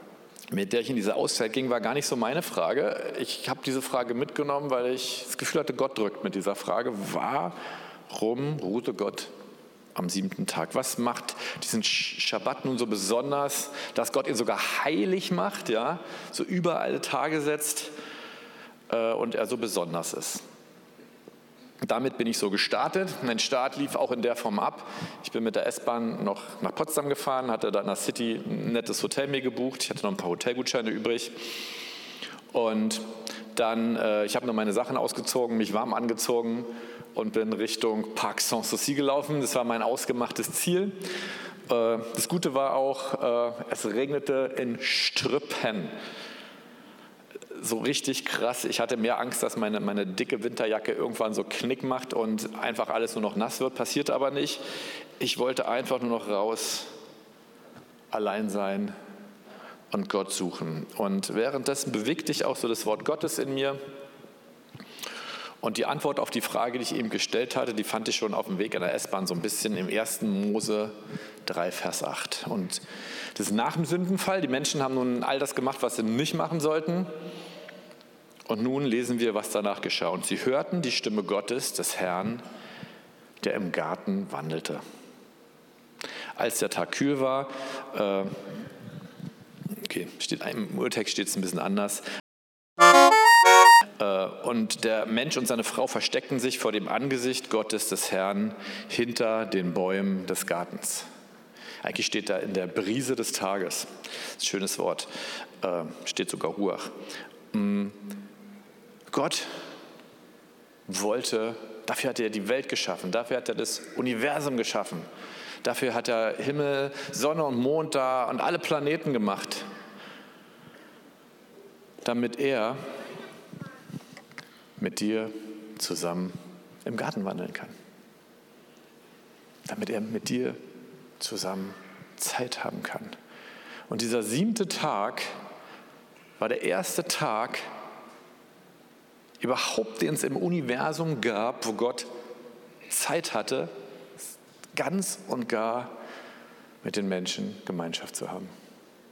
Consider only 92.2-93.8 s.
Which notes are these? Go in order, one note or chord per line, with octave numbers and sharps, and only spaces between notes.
F3 D5 F5
C#4 F4
A4
A#5
F#4 A#4 C#5
A#5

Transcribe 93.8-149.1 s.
äh, und der Mensch und seine Frau versteckten sich vor dem Angesicht Gottes des Herrn hinter den Bäumen des Gartens. Eigentlich steht da in der Brise des Tages. schönes Wort. Äh, steht sogar Ruach. Mm, Gott wollte, dafür hat er die Welt geschaffen, dafür hat er das Universum geschaffen, dafür hat er Himmel, Sonne und Mond da und alle Planeten gemacht, damit er mit dir zusammen im Garten wandeln kann. Damit er mit dir zusammen Zeit haben kann. Und dieser siebte Tag war der erste Tag, überhaupt, den es im Universum gab, wo Gott Zeit hatte, ganz und gar mit den Menschen Gemeinschaft zu haben.